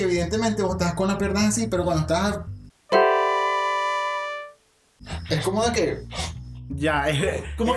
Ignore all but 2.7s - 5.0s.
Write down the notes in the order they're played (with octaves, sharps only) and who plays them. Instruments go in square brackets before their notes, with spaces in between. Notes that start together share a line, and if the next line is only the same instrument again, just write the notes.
[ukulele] G4 C5 [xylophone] A4 E5 F#5 [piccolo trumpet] D5 [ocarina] B5